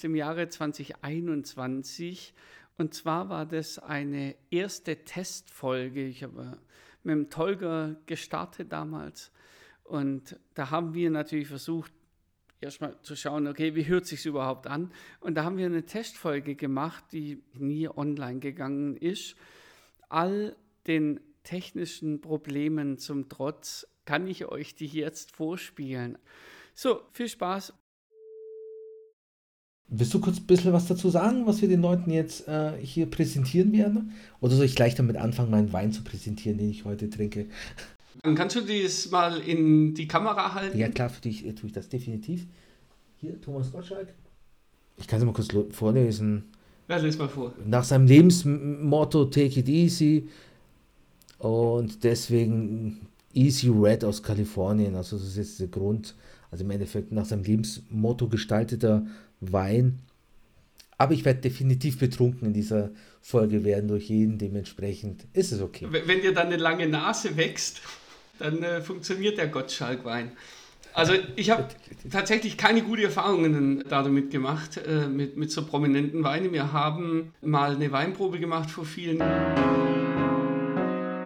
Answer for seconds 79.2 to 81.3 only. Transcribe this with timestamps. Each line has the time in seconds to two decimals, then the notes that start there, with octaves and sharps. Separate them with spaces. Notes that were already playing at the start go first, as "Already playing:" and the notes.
Already playing: E2 D#3 F#3 C#4 E4
79.56 C#3 E3 G#3 C4
80.16 C#3 E3 G#3 C4
80.77 F#3 C4 D#4